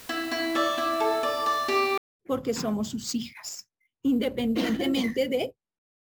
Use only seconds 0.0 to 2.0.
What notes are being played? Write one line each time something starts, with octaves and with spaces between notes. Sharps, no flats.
E4
E4
D5 E5
E4
A4
D5
D5
G4